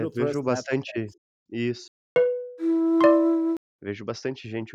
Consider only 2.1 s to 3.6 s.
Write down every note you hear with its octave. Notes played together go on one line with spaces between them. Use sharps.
B4
E4
D5 C6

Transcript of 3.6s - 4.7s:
Vejo bastante gente